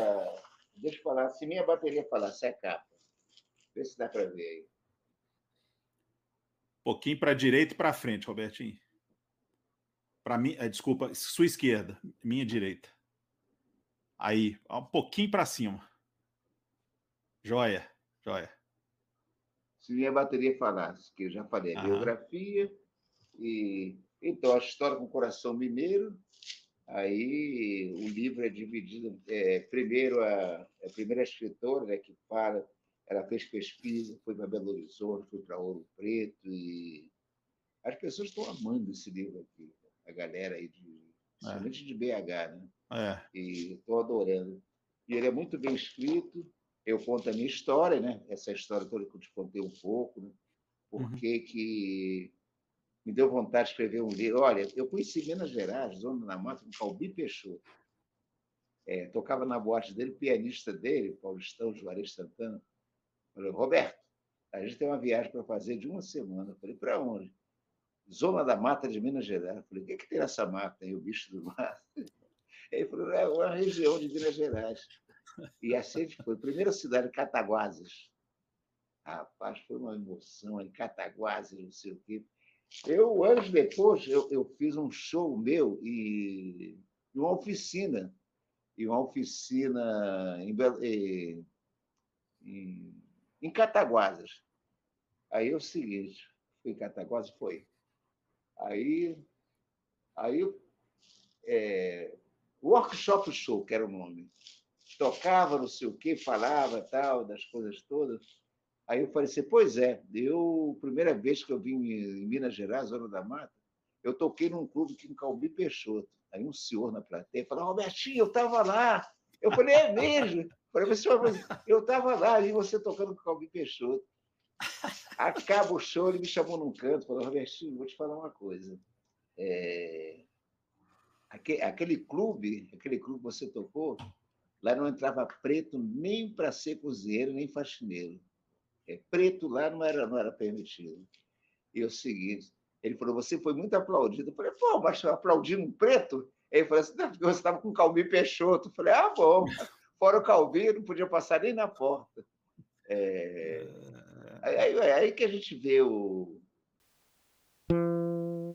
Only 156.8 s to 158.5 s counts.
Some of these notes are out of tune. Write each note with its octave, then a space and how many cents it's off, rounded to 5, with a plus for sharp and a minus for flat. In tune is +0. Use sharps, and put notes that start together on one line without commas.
F3 -45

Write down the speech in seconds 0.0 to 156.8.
da... Deixa eu falar. Se minha bateria falar, se é capa. Vê se dá para ver aí. Um pouquinho para a direita e para frente, Robertinho. Para mim, é, desculpa, sua esquerda, minha direita. Aí, um pouquinho para cima. Joia, joia se minha bateria falasse, que eu já falei, a biografia, e então a história com o coração mineiro, aí o livro é dividido, é, primeiro a, a primeira escritora né, que fala, ela fez pesquisa, foi para Belo Horizonte, foi para Ouro Preto, e as pessoas estão amando esse livro aqui, a galera aí, de, principalmente é. de BH, né? É. E estou adorando. E ele é muito bem escrito, eu conto a minha história, né? Essa história toda que eu te contei um pouco, né? Por uhum. que me deu vontade de escrever um livro. Olha, eu conheci Minas Gerais, Zona da Mata, com Calbi Peixoto. É, tocava na boate dele, pianista dele, Paulistão Juarez Santana. Falei, Roberto, a gente tem uma viagem para fazer de uma semana. Eu falei, para onde? Zona da Mata de Minas Gerais. Eu falei, o que, é que tem nessa mata aí, o bicho do mato? Ele falou, é uma região de Minas Gerais. E assim foi. Primeira cidade, Cataguases. Rapaz, foi uma emoção em Cataguases, não sei o quê. Eu, anos depois, eu, eu fiz um show meu e uma oficina. E uma oficina em, em, em Cataguases. Aí é o seguinte, foi em Cataguases? Foi. Aí, aí é, Workshop Show, que era o nome tocava, não sei o quê, falava tal, das coisas todas. Aí eu falei assim, pois é, eu, primeira vez que eu vim em Minas Gerais, Zona da Mata, eu toquei num clube que em Calbi Peixoto. Aí um senhor na plateia falou, Robertinho, eu estava lá. Eu falei, é mesmo? Eu falei, eu estava lá, e você tocando com Calbi Peixoto. Acaba o show, ele me chamou num canto, falou, Robertinho, vou te falar uma coisa. É... Aquele, aquele clube, aquele clube que você tocou, lá não entrava preto nem para ser cozinheiro, nem faxineiro. É, preto lá não era, não era permitido. E é o seguinte, ele falou, você foi muito aplaudido. Eu falei, pô, mas aplaudindo um preto? Ele falou assim, não, porque você estava com o Calbi Peixoto. Eu falei, ah, bom. Fora o Calbi, não podia passar nem na porta. É... Aí, aí, que a gente vê o...